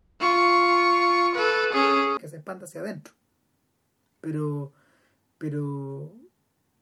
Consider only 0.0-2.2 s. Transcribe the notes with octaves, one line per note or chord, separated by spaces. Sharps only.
F4 C#6
A4 B4
C#4 G#4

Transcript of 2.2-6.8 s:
que se expande hacia adentro. Pero, pero,